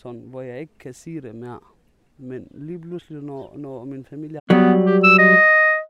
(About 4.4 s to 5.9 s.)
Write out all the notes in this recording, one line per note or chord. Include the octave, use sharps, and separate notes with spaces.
F#3 G3 B3
G4
E6
D#5